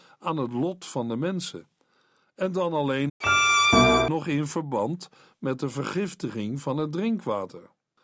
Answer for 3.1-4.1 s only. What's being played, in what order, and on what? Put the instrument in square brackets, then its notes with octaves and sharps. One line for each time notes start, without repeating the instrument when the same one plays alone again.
[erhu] D6 [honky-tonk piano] F6 E7
[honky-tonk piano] C2 B2